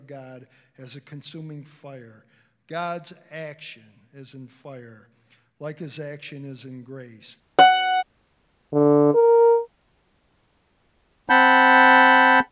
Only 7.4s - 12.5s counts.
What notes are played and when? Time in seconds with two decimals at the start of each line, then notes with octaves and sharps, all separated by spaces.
7.59 F#5
8.73 D3
9.15 A#4
11.30 C4 F#5 A5 B5 G6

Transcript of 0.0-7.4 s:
God as a consuming fire. God's action is in fire, like his action is in grace.